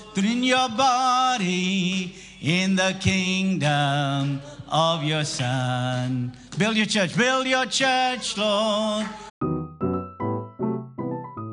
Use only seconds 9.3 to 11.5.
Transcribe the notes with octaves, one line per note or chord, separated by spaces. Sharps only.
E2 D#3 F#3 B3 D#6
F#2 F#3 B3 E6
E6
A2 G3 B3 B5
C3 F#3 A3
C3 E3 G3 B3 B5
A5
B5
A2 D#6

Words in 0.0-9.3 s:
in your body, in the kingdom of your Son. Build your church, build your church, Lord.